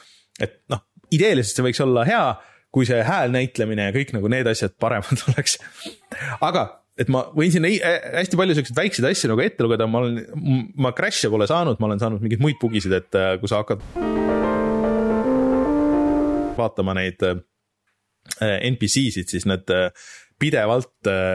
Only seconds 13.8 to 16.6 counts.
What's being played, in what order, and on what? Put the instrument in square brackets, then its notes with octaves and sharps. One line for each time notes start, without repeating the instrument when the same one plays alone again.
[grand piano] F4
[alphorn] A3 [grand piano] D#4 G4
[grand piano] D#4 G4
A#4 D5
A4 C5
A#4 D5
A#4 D5
A4 C5
[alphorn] C4 [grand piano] G4 A#4
[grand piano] G4 A#4
A4 C5
[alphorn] D4 [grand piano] A#4 D5
[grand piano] A4 C5
F4 A4
D#4 G4
F4 A4
F4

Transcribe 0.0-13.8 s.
et noh, ideeliselt see võiks olla hea kui see hääl näitlemine ja kõik nagu need asjad paremad oleks. aga et ma võin siin hästi palju siukseid väikseid asju nagu ette lugeda, ma olen, ma crash'e pole saanud, ma olen saanud mingeid muid bugisid, et äh, kui sa hakkad